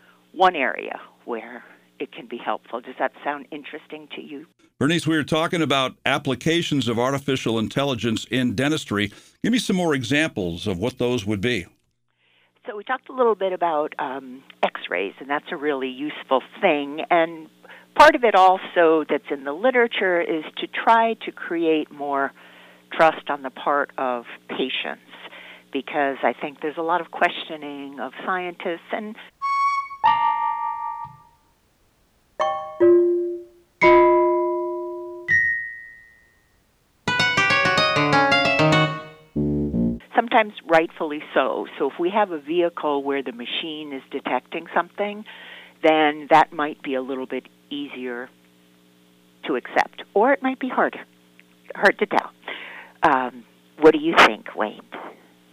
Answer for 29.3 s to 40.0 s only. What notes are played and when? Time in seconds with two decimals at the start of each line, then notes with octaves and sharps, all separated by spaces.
29.42 C#6
30.04 A5 A#5 D6
32.40 D#5 G5 C#6
32.80 F4 D5
33.81 F4 D#5 B5 C7 C#7
35.28 A#6 B6
37.08 B4
37.19 F#5
37.37 G4
37.50 C#5
37.65 F#4
37.77 D#5
37.96 D3
38.13 C#4
38.31 F5
38.45 E5
38.59 D#3
38.72 F#4
39.36 D2
39.73 A#1